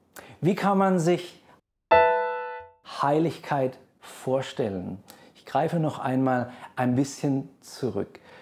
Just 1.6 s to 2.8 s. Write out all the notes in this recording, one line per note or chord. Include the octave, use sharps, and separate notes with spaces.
B4 E5 A5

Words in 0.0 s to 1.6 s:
Wie kann man sich